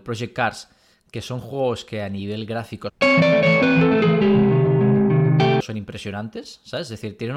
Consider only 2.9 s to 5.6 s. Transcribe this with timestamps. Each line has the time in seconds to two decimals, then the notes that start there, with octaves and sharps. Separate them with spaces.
3.02 C4 C#5
3.17 E3 D5
3.32 A3
3.43 E3 C#5
3.61 C4 B4
3.77 E3 A4
3.91 A3
4.02 E3 G#4
4.21 G#3 G4
4.35 C3
4.51 D#3
4.66 C3
4.81 G#3
4.96 C3
5.10 D#3
5.26 C3
5.40 A3 G4